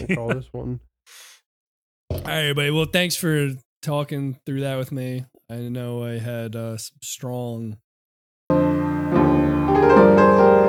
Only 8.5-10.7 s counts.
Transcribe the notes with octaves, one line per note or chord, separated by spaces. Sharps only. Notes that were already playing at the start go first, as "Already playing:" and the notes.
Already playing: F2 D3 F3 C5 D#5
D#2 D3 F3
G4
G#4
A#4
C5
G2 F3 A#4 D5
G#4 C5
G4 A#4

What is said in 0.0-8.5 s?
gonna Call this one. All right, everybody. Well, thanks for talking through that with me. I know I had uh, some strong,